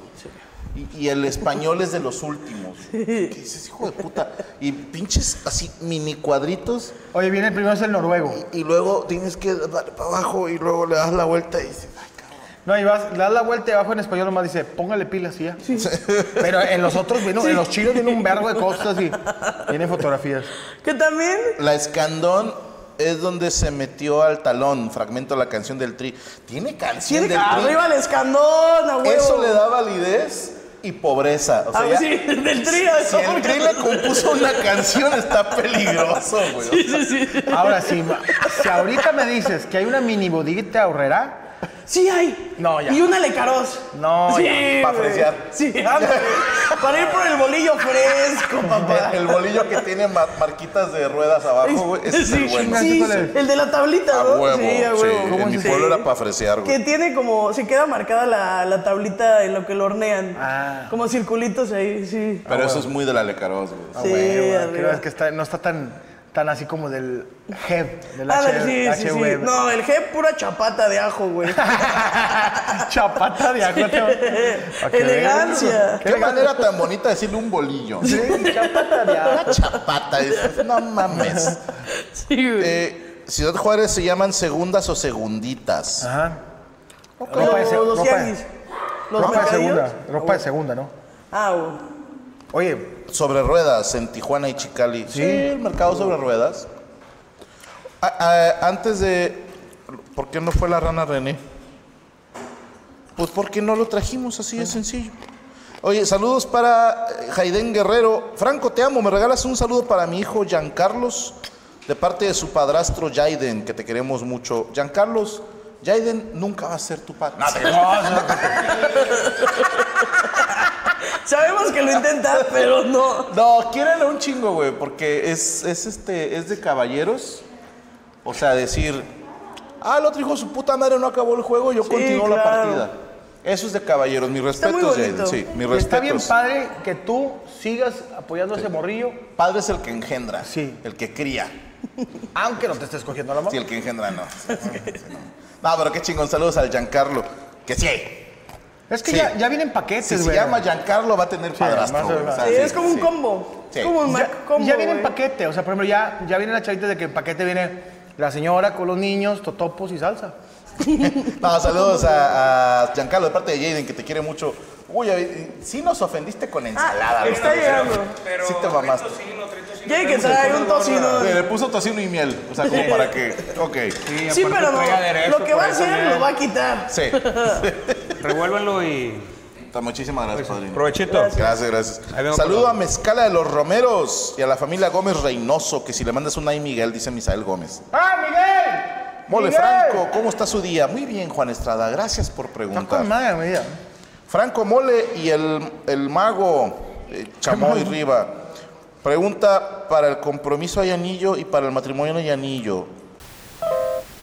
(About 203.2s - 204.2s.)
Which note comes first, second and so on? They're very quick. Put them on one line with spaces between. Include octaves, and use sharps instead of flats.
E5 D#5 C5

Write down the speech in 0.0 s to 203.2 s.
güey. Y, y el español es de los últimos. ¿Qué dices, hijo de puta? Y pinches así mini cuadritos. Oye, viene primero es el noruego. Y luego tienes que darle para abajo y luego le das la vuelta y dices, ay. No, y vas, le das la vuelta y abajo en español nomás dice, póngale pilas y ya. Pero en los otros, viene, en los chinos viene un vergo de cosas y vienen fotografías. Que también. La escandón es donde se metió al talón, fragmento de la canción del Tri. Tiene canción Tiene del Tri. arriba el escandón, a huevo. Eso le da validez y pobreza. O sea, Ah, ya- sí, del trío. si el Tri le compuso una canción, está peligroso, güey. Sí, sí, sí. Ahora, si, si ahorita me dices que hay una mini bodeguita ahorrera, Sí hay. No, ya. Y una lecaros. No, sí, ya, pa' güey. fresear. Sí, ándale. Para ir por el bolillo fresco, papá. El, el bolillo que tiene ma- marquitas de ruedas abajo, güey, ese es el sí, bueno. sí, el de la tablita, A ¿no? huevo, sí, a huevo. sí. En mi Sí. pueblo era para fresear, Que güey. tiene como, se queda marcada la, la tablita en lo que lo hornean. Ah. Como circulitos ahí, sí. Pero eso es muy de la Lecaros, güey. ah, Sí, güey, güey, creo que está- no está tan, tan así como del head, del Ah, H, sí, sí, sí. No, el G pura chapata de ajo, güey. Chapata de ajo. Elegancia. veas. Qué manera tan bonita decirle un bolillo. Sí, chapata de ajo. Una chapata, dices, no mames. Sí, güey. Eh, Ciudad Juárez se llaman segundas o segunditas. Ajá. Los- ropa de se- los ropa de-. Los Ropa de segunda, ropa de segunda, ¿no? Ah, güey. Oye, Sobre ruedas en Tijuana y Chicali. Sí, el mercado sobre ruedas. A- a- antes de. ¿Por qué no fue la rana René? Pues porque no lo trajimos así de sencillo. Oye, saludos para eh, Jaiden Guerrero. Franco, te amo. Me regalas un saludo para mi hijo Giancarlos, de parte de su padrastro Jaiden, que te queremos mucho. Giancarlos, Jaiden nunca va a ser tu padre. Sabemos que lo intenta, pero no. No, quiérelo un chingo, güey, porque es, es, este, es de caballeros. O sea, decir, ah, el otro hijo de su puta madre no acabó el juego, yo Sí, continúo la claro. partida. Eso es de caballeros, mis muy respetos, bonito. Jaden, sí, mis y está bien respetos. padre que tú sigas apoyando a ese morrillo, Padre es el que engendra, Sí. el que cría. aunque no te estés cogiendo la mano. Sí, el que engendra no. No, pero qué chingón, saludos al Giancarlo. Que sí, Es que Sí. ya, ya vienen paquetes, si se güey. llama Giancarlo va a tener padrastro. o güey, sea, Sí, sí, es como un sí. combo. Sí. Es como un Ya, combo. ya viene en güey. paquete, o sea, por ejemplo, ya, ya vienen las chavitas de que en paquete viene la señora con los niños, totopos y salsa. No, saludos a, a Giancarlo de parte de Jaden, que te quiere mucho. Uy, sí nos ofendiste con ensalada, Ah, güey. está llegando. Sí te mamaste. Quiere que trae un tocino. Güey, Le puso tocino y miel. O sea, como para que. Ok. Sí, pero no. Lo que va a hacer lo va a quitar. Sí. Revuélvanlo y. Muchísimas gracias, padrino. Provechito. Gracias, gracias. Saludo a Mezcala de los Romeros y a la familia Gómez Reynoso, que si le mandas un ay Miguel, dice Misael Gómez. ¡Ah, Miguel! Mole Miguel. Franco, ¿cómo está su día? Muy bien, Juan Estrada, gracias por Está preguntar. con madre, mi. Franco Mole y el, el mago eh, Chamoy Riva. Pregunta, para el compromiso hay anillo y para el matrimonio no hay anillo.